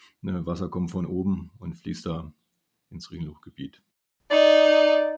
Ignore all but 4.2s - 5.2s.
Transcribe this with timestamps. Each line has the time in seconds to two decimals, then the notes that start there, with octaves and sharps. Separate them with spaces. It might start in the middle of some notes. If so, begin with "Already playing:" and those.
4.31 D#4 D5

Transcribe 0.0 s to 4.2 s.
ne, Wasser kommt von oben und fließt da ins Rhinluchgebiet.